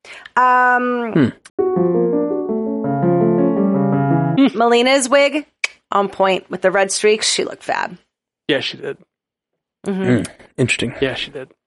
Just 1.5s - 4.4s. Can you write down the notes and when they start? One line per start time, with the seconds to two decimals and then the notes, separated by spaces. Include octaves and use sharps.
1.59 F#4
1.76 F3
1.94 A#3
2.13 D4
2.30 F#4
2.49 A3
2.66 C#4
2.84 C#3
3.02 F3
3.20 A3
3.38 C#4
3.56 G3
3.74 C#3
3.92 C#3
4.10 E3